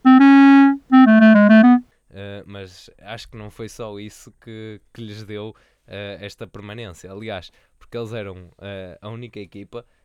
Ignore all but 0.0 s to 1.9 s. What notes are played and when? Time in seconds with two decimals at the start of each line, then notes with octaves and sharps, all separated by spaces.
0.06 C4
0.20 C#4
0.92 C4
1.07 A3
1.20 A3
1.35 G#3
1.49 A3
1.63 B3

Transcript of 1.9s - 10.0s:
Uh, mas acho que não foi só isso que, que lhes deu uh, esta permanência. Aliás, porque eles eram a única equipa